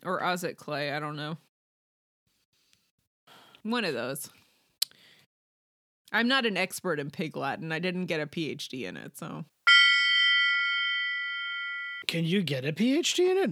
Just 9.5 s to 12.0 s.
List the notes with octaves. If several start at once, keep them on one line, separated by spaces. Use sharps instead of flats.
F6 B6 C#7 G7